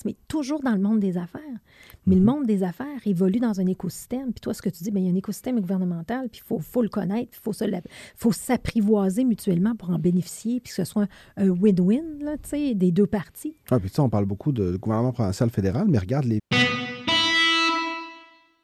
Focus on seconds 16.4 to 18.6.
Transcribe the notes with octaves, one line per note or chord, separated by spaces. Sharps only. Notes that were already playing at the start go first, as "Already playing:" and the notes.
B3
E4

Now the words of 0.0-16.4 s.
mais toujours dans le monde des affaires. Mais le monde des affaires évolue dans un écosystème. Puis toi, ce que tu dis, bien, il y a un écosystème gouvernemental, puis il faut, faut, le connaître, il faut, faut s'apprivoiser mutuellement pour en bénéficier, puis que ce soit un win-win, tu sais, des deux parties. Ah, puis tu sais, on parle beaucoup de gouvernement provincial fédéral, mais regarde les